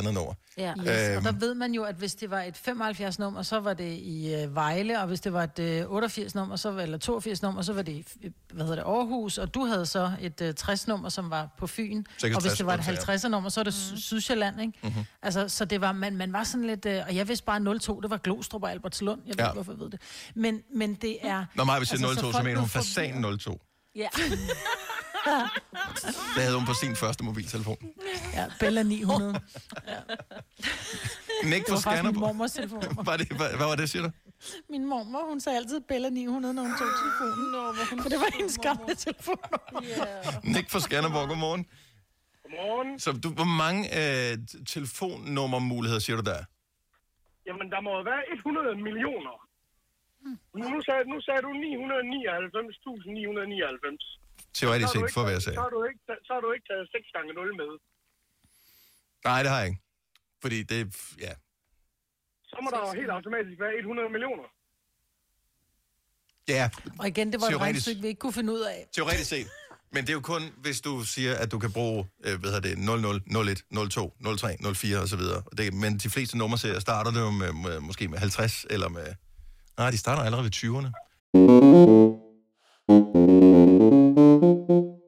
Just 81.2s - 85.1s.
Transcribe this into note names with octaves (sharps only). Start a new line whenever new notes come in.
F#2
B2
C#3
F3
A2
G#2
F2
F#2
F#2
F2
F#2
A2
C#3
D3
F3
F3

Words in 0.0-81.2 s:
andet nummer. Ja. Yes, og Øhm. der ved man jo, at hvis det var et 75-nummer, så var det i øh, Vejle, og hvis det var et øh, 88-nummer, så, var- eller 82-nummer, så var det i øh, hvad hedder det, Aarhus, og du havde så et øh, 60-nummer, som var på Fyn, 66, og hvis det var et tror jeg. 50'er-nummer, så er det mm. Sydsjælland, ikke? Mm-hmm. Altså, så det var, man, man var sådan lidt, øh, og jeg vidste bare 02, det var Glostrup og Albertslund, jeg ved Ja. ikke, hvorfor jeg ved det. Men, men det er... Når mig hvis jeg altså, 02, så folk mener hun Fasan 02. Ja. Det havde hun på sin første mobiltelefon. Ja, Bella 900. Nick Det for var faktisk min Skanderborg. mormors telefon. Var det, hvad, hvad var det, siger du? Min mormor, hun sagde altid Bella 900, når hun tog telefonen. Nå, hun... For det var hendes gamle telefon. Yeah. Nick for Skanderborg, godmorgen. Godmorgen. Så du, hvor mange øh, telefonnummermuligheder siger du der? er? Jamen, der må være 100 millioner. Nu, nu, sagde, nu sagde du 999.999. Teoretisk set, for ikke- hver sag. Så har du ikke, så har du ikke taget 6 gange 0 med. Nej, det har jeg ikke. Fordi det, ja. Så må der jo helt automatisk være 100 millioner. Ja, Og igen, det var et Teoretisk. regnstykke, vi ikke kunne finde ud af. teoretisk set. Men det er jo kun, hvis du siger, at du kan bruge, øh, hvad hedder det, 00, 01, 02, 03, 04 og så videre. Det, men de fleste nummerserier starter det jo med, med, måske med 50 eller med... Nej, de starter allerede ved 20'erne.